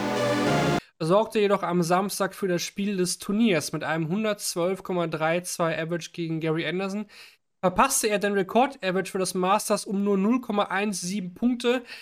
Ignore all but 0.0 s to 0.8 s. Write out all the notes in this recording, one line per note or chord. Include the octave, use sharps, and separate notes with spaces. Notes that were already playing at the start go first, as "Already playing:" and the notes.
Already playing: B2 G#3 B3 D4
D5
D#2 D3 F3 G#3 C#4 F5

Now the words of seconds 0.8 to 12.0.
sorgte jedoch am Samstag für das Spiel des Turniers mit einem 112,32 Average gegen Gary Anderson. verpasste er den Rekord-Average für das Masters um nur 0,17 Punkte.